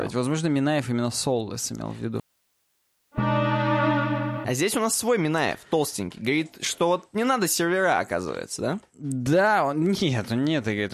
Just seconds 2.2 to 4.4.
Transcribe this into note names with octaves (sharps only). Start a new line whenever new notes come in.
B2 G#3 D4 D#4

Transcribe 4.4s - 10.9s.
А здесь у нас свой Минаев, толстенький. Говорит, что вот не надо сервера, оказывается, да? Да, он, нет, он нет, говорит.